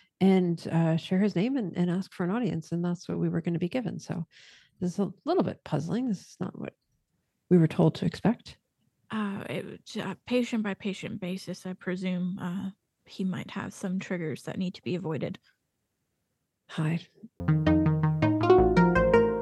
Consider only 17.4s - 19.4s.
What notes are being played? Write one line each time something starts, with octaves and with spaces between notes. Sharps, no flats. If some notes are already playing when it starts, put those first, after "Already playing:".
Already playing: F2
D#3
F2 D#4
D#3
D#3
A2 D#4
A2 F4
F#4
A1
F3 A#4
A1 C5
A2 A#4